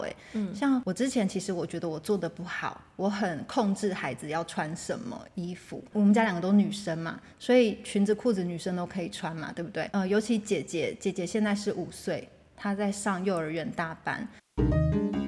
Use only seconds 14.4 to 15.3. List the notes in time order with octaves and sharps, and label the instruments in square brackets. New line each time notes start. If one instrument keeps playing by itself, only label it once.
[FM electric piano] A#1 C3 [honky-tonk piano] G2 D#3
[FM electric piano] D#2 C3 D#3 [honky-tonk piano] D#5
[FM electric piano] G3 [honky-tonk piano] G#3 D4
[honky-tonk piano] C#2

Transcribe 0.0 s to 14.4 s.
哎，嗯，像我之前其实我觉得我做的不好，我很控制孩子要穿什么衣服，我们家两个都女生嘛，所以。裙子、裤子，女生都可以穿嘛，对不对？呃，尤其姐姐，姐姐现在是五岁。他在上幼儿园大班，